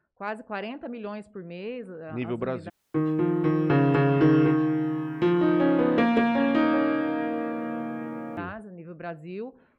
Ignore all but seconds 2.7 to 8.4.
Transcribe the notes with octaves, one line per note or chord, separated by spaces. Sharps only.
D#3
F3
D#3
C#3
C#3
D#3
D#3
F3
D#4
C#4
B3
A#3
A#3
C#4
D#4
C#4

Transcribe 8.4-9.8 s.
unidades, nível Brasil.